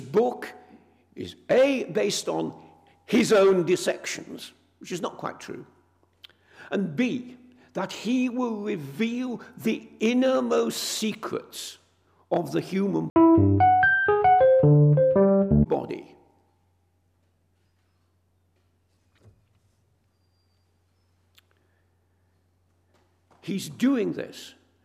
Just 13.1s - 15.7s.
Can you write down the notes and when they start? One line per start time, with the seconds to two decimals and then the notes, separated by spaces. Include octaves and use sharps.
13.16 E4
13.37 G2
13.60 F#5
13.83 G6
14.08 G#4
14.24 F#5
14.41 C5
14.63 D3
14.97 C5
15.16 G3
15.51 D2